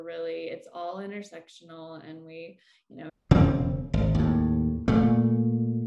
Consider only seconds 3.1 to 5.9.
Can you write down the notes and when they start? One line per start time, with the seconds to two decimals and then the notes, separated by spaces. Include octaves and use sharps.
3.31 E1 C#3 C4
3.94 G#1
4.15 D#2 A2
4.88 A#2 A3